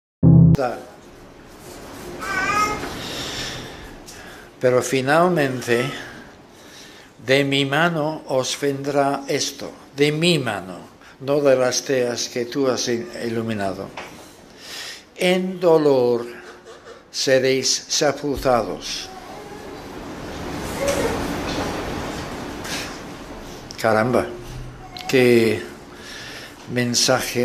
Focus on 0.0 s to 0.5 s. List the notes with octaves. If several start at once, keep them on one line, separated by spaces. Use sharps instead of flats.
E2 C3 E3